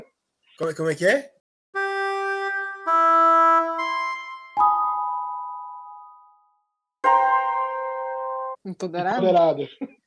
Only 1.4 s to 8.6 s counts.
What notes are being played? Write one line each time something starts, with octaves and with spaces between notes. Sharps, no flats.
G4
E4
C6
G#5 A5 B5 D#6
C5 G5 A#5 C6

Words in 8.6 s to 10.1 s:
Empoderado. Empoderado.